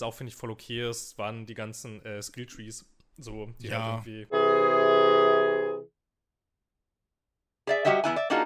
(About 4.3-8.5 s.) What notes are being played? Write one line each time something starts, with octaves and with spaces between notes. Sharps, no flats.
C3 E3 G#4
G#4 D5 E5
F#3 G3 F#4 G4 D#5 E5
E2 B3 E4 G#5
D5 E5
A#3 D4 D#4 F4 F#4 G#4